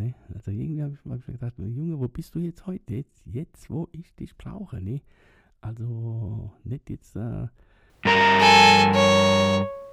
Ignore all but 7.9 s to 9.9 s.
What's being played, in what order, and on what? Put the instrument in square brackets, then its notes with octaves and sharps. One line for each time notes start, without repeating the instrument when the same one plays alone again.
[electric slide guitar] G2 A#4 A#5
[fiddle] A4 G#5
C#5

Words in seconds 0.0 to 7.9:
Ne? Also irgendwie habe ich mal gedacht, Junge, wo bist du jetzt heute? Jetzt, jetzt wo ich dich brauche. Ne? Also nicht jetzt äh,